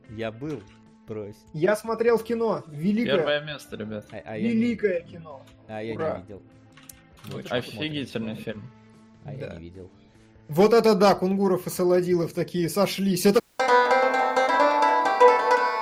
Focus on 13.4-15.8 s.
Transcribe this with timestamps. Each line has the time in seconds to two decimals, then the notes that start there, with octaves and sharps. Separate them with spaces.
13.59 C4
13.68 A3 B3
13.85 B2
13.91 C4
14.02 A3
14.14 C4
14.19 B2
14.36 B2 C4
14.49 E4
14.54 A3
14.60 D4
14.71 B2
14.82 E4
14.88 B2
15.05 A3 G4
15.20 B2 B4
15.28 A4
15.39 A3
15.51 B4
15.57 A3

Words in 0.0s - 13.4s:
Я был. Брось. Я смотрел кино. Великое. Первое место, ребят. А, а Великое не... кино. А я Ура. не видел. Офигительный фильм. А да. я не видел. Вот это да, Кунгуров и Солодилов такие сошлись. Это